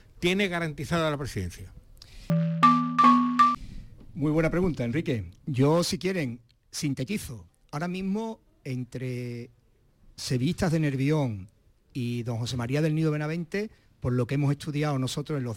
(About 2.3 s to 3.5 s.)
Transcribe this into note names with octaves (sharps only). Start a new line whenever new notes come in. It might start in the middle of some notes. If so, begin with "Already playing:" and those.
Already playing: E3
B3 D6
D6
B3 C#6
D6